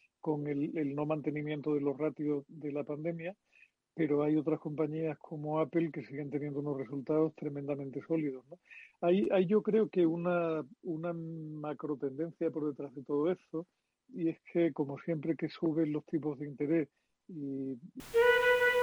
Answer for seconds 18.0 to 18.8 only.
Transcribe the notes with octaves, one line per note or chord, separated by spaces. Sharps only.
A#4
B4
B4
B4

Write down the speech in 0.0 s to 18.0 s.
con el, el no mantenimiento de los ratios de la pandemia pero hay otras compañías como Apple que siguen teniendo unos resultados tremendamente sólidos. ¿no? Hay, hay yo creo que una, una macro tendencia por detrás de todo esto, y es que como siempre que suben los tipos de interés y